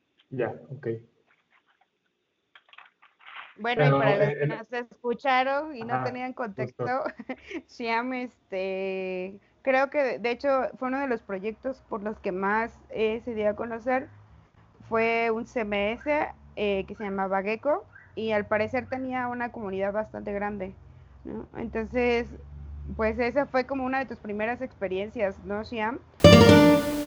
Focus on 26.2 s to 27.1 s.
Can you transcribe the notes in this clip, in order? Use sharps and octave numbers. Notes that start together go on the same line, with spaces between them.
D5
A#3
A#4
D4